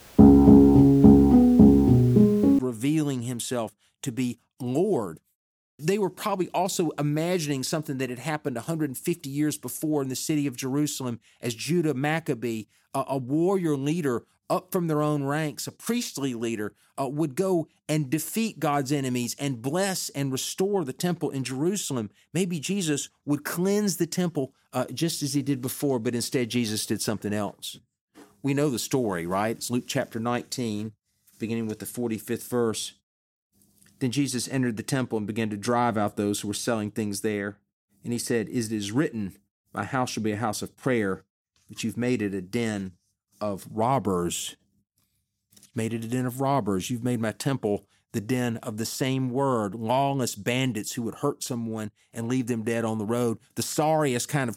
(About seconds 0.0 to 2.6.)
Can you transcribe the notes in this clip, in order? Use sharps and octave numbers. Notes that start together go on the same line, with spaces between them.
C#2
C#2
C#3
C#2
B3
C#2
B2
G#3
C#4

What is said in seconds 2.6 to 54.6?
revealing himself to be Lord. They were probably also imagining something that had happened 150 years before in the city of Jerusalem as Judah Maccabee, a, a warrior leader up from their own ranks, a priestly leader, uh, would go and defeat God's enemies and bless and restore the temple in Jerusalem. Maybe Jesus would cleanse the temple uh, just as he did before, but instead Jesus did something else. We know the story, right? It's Luke chapter 19, beginning with the 45th verse. Then Jesus entered the temple and began to drive out those who were selling things there. And he said, It is written, My house shall be a house of prayer, but you've made it a den of robbers. Made it a den of robbers. You've made my temple the den of the same word, lawless bandits who would hurt someone and leave them dead on the road. The sorriest kind of